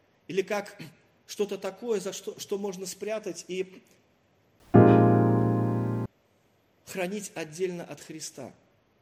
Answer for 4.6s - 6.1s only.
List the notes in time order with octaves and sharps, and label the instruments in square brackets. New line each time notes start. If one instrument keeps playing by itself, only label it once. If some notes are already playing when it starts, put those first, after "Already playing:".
[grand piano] A#2 F3 G#3 C4 D#4 F4 G4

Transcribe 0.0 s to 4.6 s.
или как что-то такое, за что, что можно спрятать и